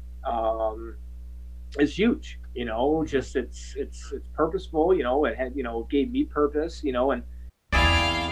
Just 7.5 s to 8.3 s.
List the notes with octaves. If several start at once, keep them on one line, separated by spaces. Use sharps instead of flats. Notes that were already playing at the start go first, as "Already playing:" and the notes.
E2 C4 E4 G#4 D5 F5 G5